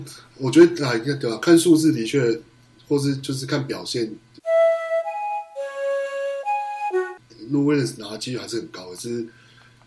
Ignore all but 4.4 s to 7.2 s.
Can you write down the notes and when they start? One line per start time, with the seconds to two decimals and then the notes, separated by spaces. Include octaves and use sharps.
4.44 E5
5.05 G#5
5.56 C#5
6.44 G#5
6.91 F#4